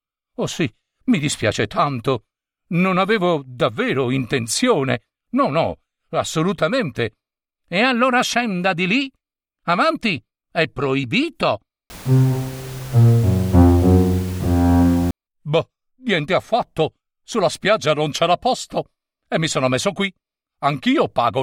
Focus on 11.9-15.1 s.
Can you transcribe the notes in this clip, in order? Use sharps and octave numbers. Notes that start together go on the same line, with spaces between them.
C3
A#2
F#2
F2
F#2
F2